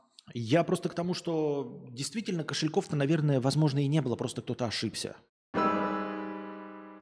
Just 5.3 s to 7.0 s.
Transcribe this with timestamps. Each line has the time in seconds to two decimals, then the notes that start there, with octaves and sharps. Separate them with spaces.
5.54 G#2 G3 G#3 B4 E6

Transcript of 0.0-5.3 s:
Я просто к тому, что действительно кошельков-то, наверное, возможно, и не было, просто кто-то ошибся.